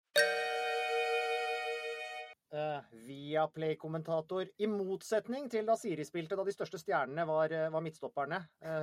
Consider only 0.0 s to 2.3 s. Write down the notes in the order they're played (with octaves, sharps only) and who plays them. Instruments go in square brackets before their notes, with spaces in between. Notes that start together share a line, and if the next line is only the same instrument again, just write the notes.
[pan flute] A#4 [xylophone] D5 G6 A#6 [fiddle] D#5 F#5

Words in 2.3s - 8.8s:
uh, Viaplay-kommentator. I motsetning til da Siri spilte, da de største stjernene var, eh, var midtstopperne, uh,